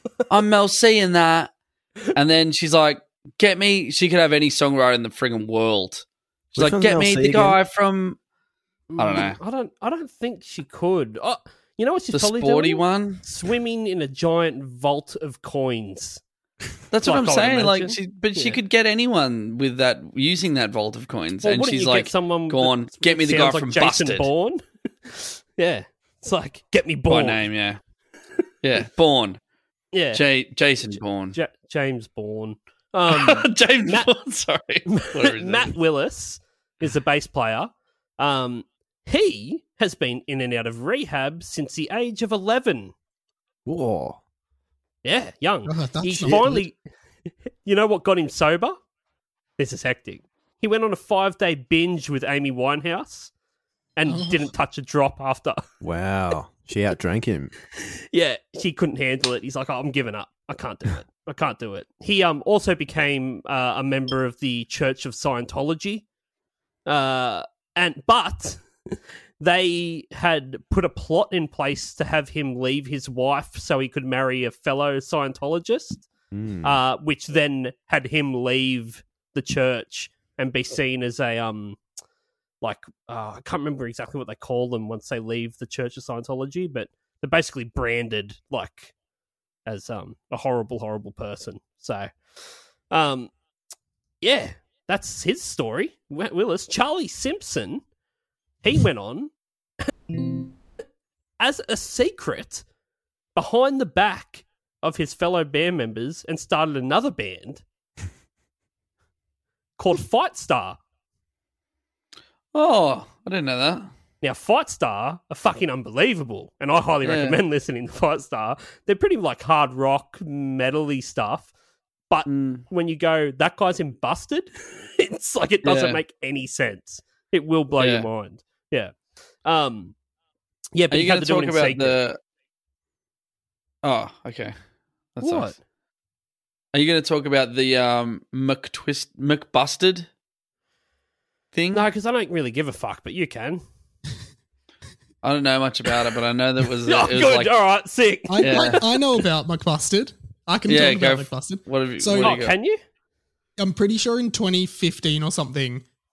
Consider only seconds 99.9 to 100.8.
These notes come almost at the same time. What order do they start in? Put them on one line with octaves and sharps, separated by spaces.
E3 B2 C4